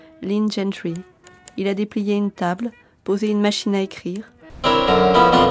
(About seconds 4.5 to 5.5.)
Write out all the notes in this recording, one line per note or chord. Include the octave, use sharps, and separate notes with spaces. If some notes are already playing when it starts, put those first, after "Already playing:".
C4 D4 E4 A#4 C#5
F#2 D3 A#5
D#3 F3 B3 C#4 E4
F2 B2 D4 F4 F#5 C6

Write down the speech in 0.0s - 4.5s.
Lynn Gentry. Il a déplié une table, posé une machine à écrire,